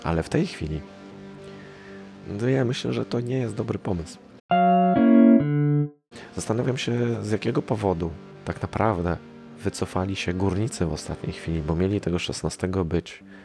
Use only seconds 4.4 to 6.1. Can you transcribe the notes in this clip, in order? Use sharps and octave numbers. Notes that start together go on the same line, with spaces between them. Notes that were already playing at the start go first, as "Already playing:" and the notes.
F#3 F5
A#3 C#4 E4
D3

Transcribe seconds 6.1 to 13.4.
Zastanawiam się, z jakiego powodu tak naprawdę wycofali się górnicy w ostatniej chwili, bo mieli tego 16 być